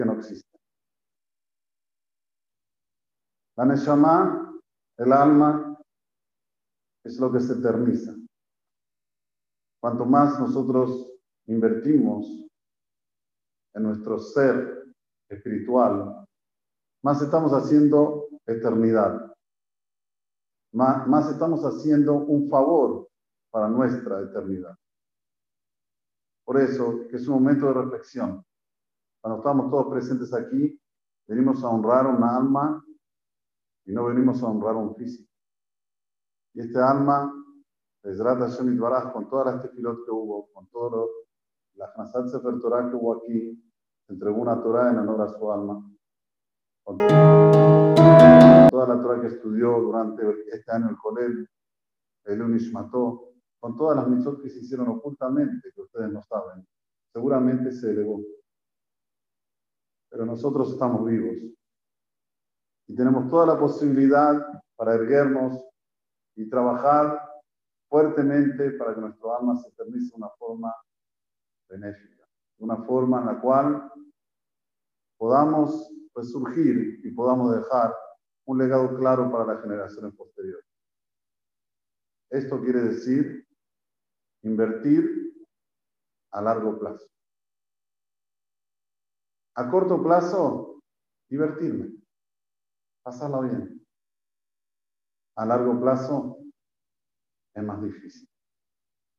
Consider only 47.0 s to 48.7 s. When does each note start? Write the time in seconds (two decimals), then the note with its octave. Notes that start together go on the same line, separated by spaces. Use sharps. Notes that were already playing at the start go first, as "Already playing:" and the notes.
Already playing: G#3 G#4 A#4
47.09 D#3
47.53 D#3
47.96 D#3 E4
48.19 B3
48.40 F#3 C#4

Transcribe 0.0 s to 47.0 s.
no existen. La Neshama, el alma, es lo que se eterniza. Cuanto más nosotros invertimos en nuestro ser espiritual, más estamos haciendo eternidad. Más, estamos haciendo un favor para nuestra eternidad. Por eso, que es un momento de reflexión. Cuando estamos todos presentes aquí, venimos a honrar un alma y no venimos a honrar un físico. Y este alma Ezrat Hashem Baraj, con todas las tefilot que hubo, con todo la Hansat Sefer Torah que hubo aquí, entregó una Torah en honor a su alma, con